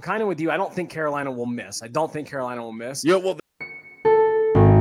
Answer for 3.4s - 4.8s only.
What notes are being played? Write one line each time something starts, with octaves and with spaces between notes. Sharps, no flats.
C#7
A4
G#1